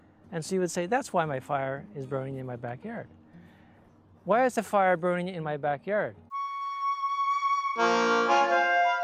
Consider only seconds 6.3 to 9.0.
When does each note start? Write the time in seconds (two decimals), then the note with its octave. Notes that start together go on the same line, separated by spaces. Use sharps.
6.32 C#6
7.78 F3 A#3
8.28 F4 C#5 G#5
8.49 C5 F5
8.84 B5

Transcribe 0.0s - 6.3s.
And so you would say, that's why my fire is burning in my backyard. Why is the fire burning in my backyard?